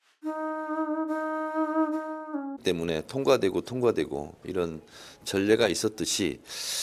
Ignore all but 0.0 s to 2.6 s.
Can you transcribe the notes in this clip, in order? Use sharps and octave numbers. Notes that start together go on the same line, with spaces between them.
D#4
D#4
D#4
C#4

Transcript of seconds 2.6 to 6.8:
때문에 통과되고 통과되고 이런 전례가 있었듯이